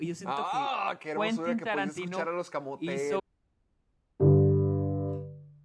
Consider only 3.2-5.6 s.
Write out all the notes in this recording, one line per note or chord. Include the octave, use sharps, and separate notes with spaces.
G2 D3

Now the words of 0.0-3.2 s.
Y yo siento Ah, que qué Quentin que Tarantino escuchar a los camoteros,